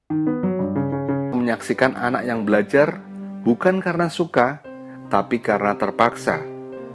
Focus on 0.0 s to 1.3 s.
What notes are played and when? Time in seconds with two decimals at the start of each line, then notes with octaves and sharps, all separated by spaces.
0.10 D#3
0.27 B3
0.43 F#3
0.59 G2
0.76 C#3
0.92 C#3
1.08 C#3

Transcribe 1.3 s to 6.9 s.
menyaksikan anak yang belajar bukan karena suka, tapi karena terpaksa